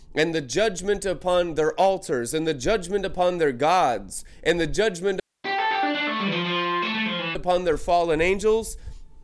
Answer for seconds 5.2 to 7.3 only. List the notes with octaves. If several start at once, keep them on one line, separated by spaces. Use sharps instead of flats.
G4
A4
G4
D4
D4
A3
G3
E3
F3
F3
A3
A3
F3
E3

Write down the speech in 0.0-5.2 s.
and the judgment upon their altars, and the judgment upon their gods, and the judgment